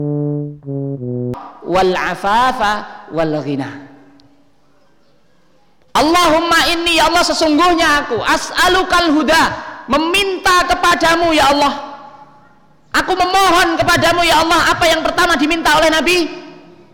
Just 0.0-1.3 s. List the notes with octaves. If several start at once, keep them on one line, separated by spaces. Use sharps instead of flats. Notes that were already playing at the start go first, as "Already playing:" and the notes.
Already playing: D3
C#3
B2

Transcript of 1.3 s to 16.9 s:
wal afafa wal ghina." Allahumma inni ya Allah sesungguhnya aku as'alukal huda meminta kepadamu ya Allah aku memohon kepadamu ya Allah apa yang pertama diminta oleh Nabi